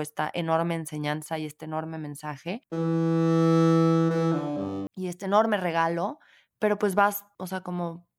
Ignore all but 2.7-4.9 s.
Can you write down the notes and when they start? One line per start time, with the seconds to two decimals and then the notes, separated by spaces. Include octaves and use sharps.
2.72 E3
4.10 E3
4.33 D3
4.57 G2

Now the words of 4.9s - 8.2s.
y este enorme regalo, pero pues vas, o sea, como,